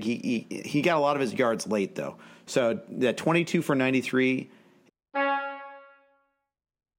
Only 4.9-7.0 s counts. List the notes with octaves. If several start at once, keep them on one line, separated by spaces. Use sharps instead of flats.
C#4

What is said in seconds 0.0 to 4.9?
He he, he got a lot of his yards late though. So that twenty two for ninety three.